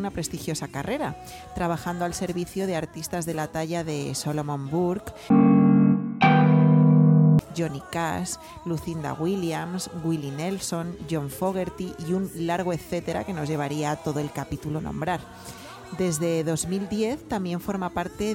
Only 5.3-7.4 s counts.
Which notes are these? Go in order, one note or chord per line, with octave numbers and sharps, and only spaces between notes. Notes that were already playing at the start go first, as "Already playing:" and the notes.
Already playing: D3 G3 A#3 C#4 G5
D#3 G3 B3 G5